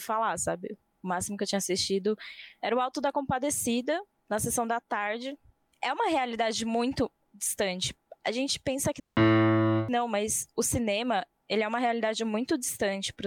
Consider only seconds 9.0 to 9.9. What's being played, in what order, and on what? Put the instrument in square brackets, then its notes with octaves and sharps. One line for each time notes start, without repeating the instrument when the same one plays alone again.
[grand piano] A2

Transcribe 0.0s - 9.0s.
falar, sabe? O máximo que eu tinha assistido era o Alto da Compadecida, na sessão da tarde. É uma realidade muito distante. A gente pensa que